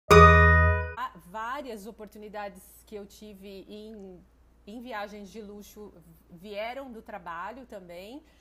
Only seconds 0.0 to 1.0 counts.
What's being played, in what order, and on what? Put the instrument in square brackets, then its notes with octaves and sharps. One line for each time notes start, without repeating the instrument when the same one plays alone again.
[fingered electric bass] E2 [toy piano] G#4 [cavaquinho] B4 D#6 [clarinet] D#5